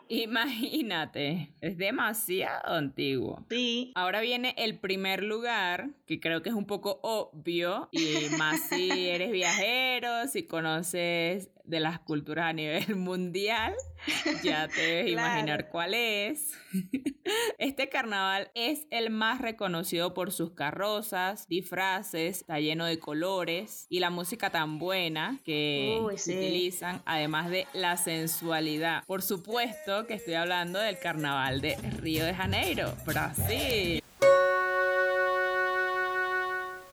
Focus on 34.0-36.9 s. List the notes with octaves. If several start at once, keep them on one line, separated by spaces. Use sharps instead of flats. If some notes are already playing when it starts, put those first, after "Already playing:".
F#4 C#5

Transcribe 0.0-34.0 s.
Imagínate, es demasiado antiguo. Sí. Ahora viene el primer lugar, que creo que es un poco obvio, y más si eres viajero, si conoces de las culturas a nivel mundial, ya te debes Claro. imaginar cuál es. Este carnaval es el más reconocido por sus carrozas, disfraces, está lleno de colores y la música tan buena que Uy, sí. utilizan, además de la sensualidad. Por supuesto que estoy hablando del carnaval de Río de Janeiro, Brasil.